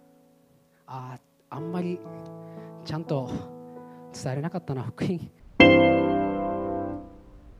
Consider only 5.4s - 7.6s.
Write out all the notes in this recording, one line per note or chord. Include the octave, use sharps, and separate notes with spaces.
G2 E3 C4 C7 E7 G7